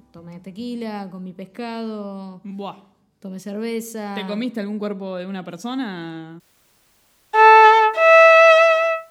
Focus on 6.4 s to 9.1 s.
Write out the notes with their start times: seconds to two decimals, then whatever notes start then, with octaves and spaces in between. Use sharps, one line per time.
7.36 A4
7.98 E5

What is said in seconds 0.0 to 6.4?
Tomé tequila, comí pescado, Buah. tomé cerveza. ¿Te comiste algún cuerpo de una persona?